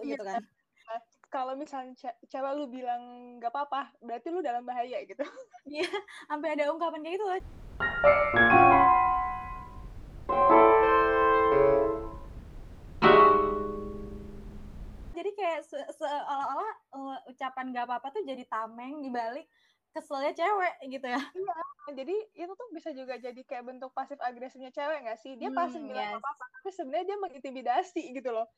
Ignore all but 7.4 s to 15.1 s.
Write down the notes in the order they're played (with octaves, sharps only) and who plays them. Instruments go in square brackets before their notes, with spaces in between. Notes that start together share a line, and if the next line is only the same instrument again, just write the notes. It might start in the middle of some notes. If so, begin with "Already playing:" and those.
[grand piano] F6 A#6
D5 E6 C7 C#7
A#2 G#6
C#4 F4 F#5 G5 C#6 D#7
F#5 B5 C6
[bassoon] F#3 [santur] C5 G5
[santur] E4 A4 D5
[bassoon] C5
C#3
[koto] G3 G#3 D#4 F#4 E5 F#5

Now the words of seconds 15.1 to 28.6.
Jadi kayak se seolah-olah uh, ucapan nggak apa-apa tuh jadi tameng dibalik keselnya cewek gitu ya. Iya, jadi itu tuh bisa juga jadi kayak bentuk pasif agresifnya cewek nggak sih? Dia hmm, pasif bilang yes. apa-apa, tapi sebenarnya dia mengintimidasi gitu loh.